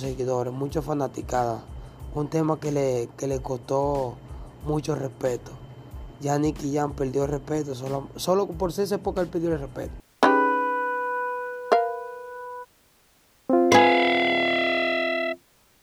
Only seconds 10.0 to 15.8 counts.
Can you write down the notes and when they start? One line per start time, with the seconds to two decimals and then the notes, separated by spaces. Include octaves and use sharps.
10.23 C#4 D#4 G4 B4
11.72 A#4 F5
13.50 C4 F4
13.72 G#4 B4 E5 F5